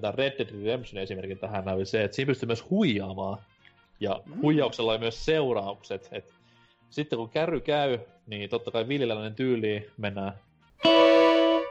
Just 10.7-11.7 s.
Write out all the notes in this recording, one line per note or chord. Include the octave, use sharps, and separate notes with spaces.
E4 B4 C#5 D5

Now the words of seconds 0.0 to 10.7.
tämän Red Dead Redemption esimerkin tähän, oli se, että siinä pystyy myös huijaamaan. Ja Mm. huijauksella on myös seuraukset. Et sitten kun kärry käy, niin totta kai viljelijäinen tyyli mennään